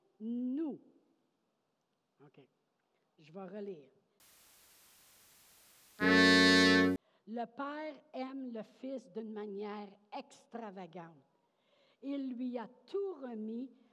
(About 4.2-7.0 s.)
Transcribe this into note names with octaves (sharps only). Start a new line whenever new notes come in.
F#2 A3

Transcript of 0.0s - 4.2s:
nous. OK. Je vais relire.